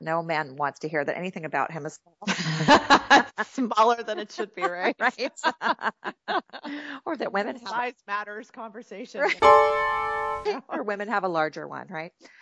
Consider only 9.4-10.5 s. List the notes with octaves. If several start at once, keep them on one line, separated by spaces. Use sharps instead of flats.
A4 D5 G#5 C6